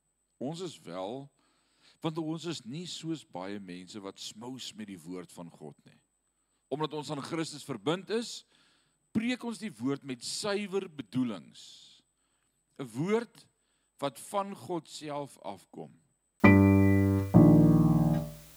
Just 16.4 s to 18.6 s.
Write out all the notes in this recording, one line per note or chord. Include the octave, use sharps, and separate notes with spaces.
G2 B6 D7
A#1 D#3